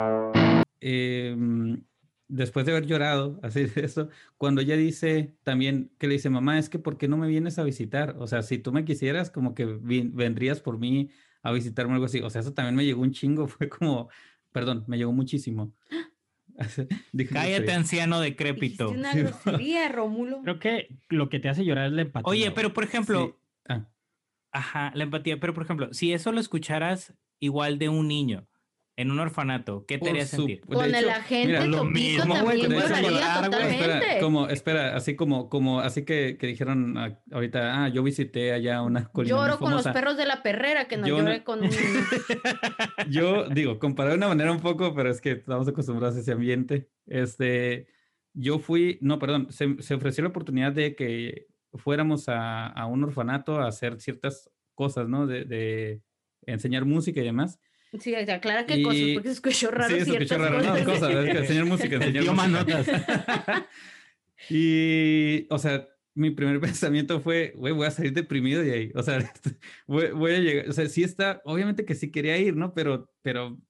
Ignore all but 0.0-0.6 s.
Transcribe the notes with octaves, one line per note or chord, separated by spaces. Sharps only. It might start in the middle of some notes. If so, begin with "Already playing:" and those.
Already playing: A2
A2 E3 A#3 C#4 E4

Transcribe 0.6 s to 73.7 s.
em, después de haber llorado, así de eso, cuando ella dice también que le dice, mamá, es que ¿por qué no me vienes a visitar? O sea, si tú me quisieras, como que vendrías por mí a visitarme algo así. O sea, eso también me llegó un chingo, fue como, perdón, me llegó muchísimo. Cállate, anciano decrépito. una grosería, Rómulo. Creo que lo que te hace llorar es la empatía. Oye, pero por ejemplo, ah. ajá, la empatía, pero por ejemplo, si eso lo escucharas igual de un niño en un orfanato, ¿qué te haría sentir? Con el agente lo mismo, también Espera, como, espera, así como, como, así que, que dijeron ahorita, ah, yo visité allá una colina Lloro con los perros de la perrera, que no lloré con un Yo digo, comparado de una manera un poco, pero es que estamos acostumbrados a ese ambiente. Este, yo fui, no, perdón, se, se ofreció la oportunidad de que fuéramos a, a, un orfanato a hacer ciertas cosas, ¿no? de, de enseñar música y demás. Sí, aclara qué cosas, porque se escuchó raro. Sí, se escuchó raro, no, cosas, es que enseñar música, enseñar música. notas. y, o sea, mi primer pensamiento fue, güey, voy a salir deprimido de ahí. O sea, voy, voy, a llegar, o sea, sí está, obviamente que sí quería ir, ¿no? Pero, pero